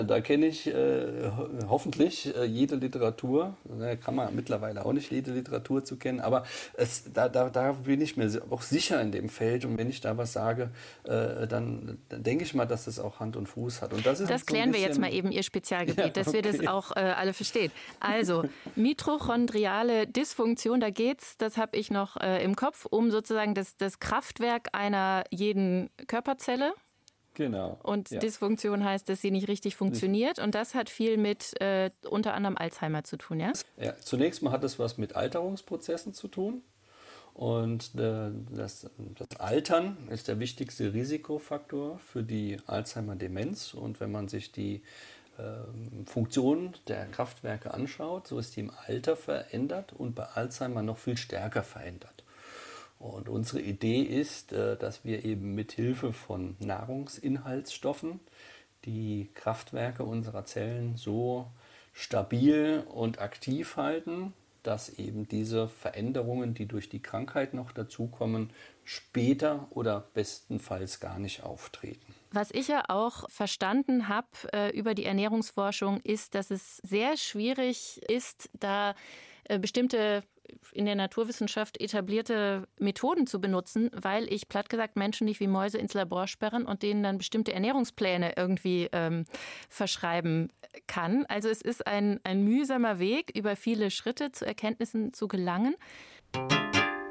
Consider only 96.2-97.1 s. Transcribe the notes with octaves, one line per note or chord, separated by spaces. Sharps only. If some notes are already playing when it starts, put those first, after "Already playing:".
C3
G#3 D4 F4 E5
D4 F4 G4 G#4 D5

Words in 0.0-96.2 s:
Da kenne ich äh, hoffentlich äh, jede Literatur. Da kann man mittlerweile auch nicht jede Literatur zu kennen, aber es, da, da, da bin ich mir auch sicher in dem Feld. Und wenn ich da was sage, äh, dann, dann denke ich mal, dass das auch Hand und Fuß hat. Und das ist das klären wir jetzt mal eben, Ihr Spezialgebiet, ja, okay. dass wir das auch äh, alle verstehen. Also, mitochondriale Dysfunktion, da geht's, das habe ich noch äh, im Kopf, um sozusagen das, das Kraftwerk einer jeden Körperzelle. Genau. Und ja. Dysfunktion heißt, dass sie nicht richtig funktioniert. Und das hat viel mit äh, unter anderem Alzheimer zu tun, ja? Ja, zunächst mal hat es was mit Alterungsprozessen zu tun. Und äh, das, das, Altern ist der wichtigste Risikofaktor für die Alzheimer-Demenz. Und wenn man sich die äh, Funktion der Kraftwerke anschaut, so ist die im Alter verändert und bei Alzheimer noch viel stärker verändert. Und unsere Idee ist, äh, dass wir eben mit Hilfe von Nahrungsinhaltsstoffen die Kraftwerke unserer Zellen so stabil und aktiv halten, dass eben diese Veränderungen, die durch die Krankheit noch dazukommen, später oder bestenfalls gar nicht auftreten. Was ich ja auch verstanden habe äh, über die Ernährungsforschung, ist, dass es sehr schwierig ist, da äh, bestimmte in der Naturwissenschaft etablierte Methoden zu benutzen, weil ich platt gesagt Menschen nicht wie Mäuse ins Labor sperren und denen dann bestimmte Ernährungspläne irgendwie ähm, verschreiben kann. Also es ist ein, ein mühsamer Weg, über viele Schritte zu Erkenntnissen zu gelangen.